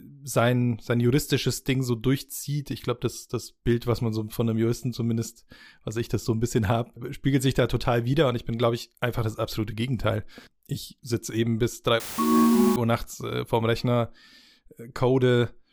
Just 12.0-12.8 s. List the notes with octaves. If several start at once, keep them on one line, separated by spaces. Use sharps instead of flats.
A#3 D#4 F#4 C#6
G#3 B3 F#4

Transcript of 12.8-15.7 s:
Uhr nachts äh, vorm Rechner, äh, code,